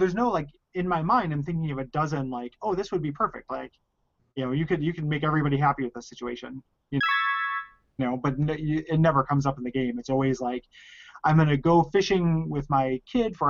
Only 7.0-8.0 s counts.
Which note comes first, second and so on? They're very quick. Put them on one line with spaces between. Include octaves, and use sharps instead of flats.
G#6 E6 B6 C#6 A6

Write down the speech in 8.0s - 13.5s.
know, but n- you- it never comes up in the game. It's always like, I'm gonna go fishing with my kid for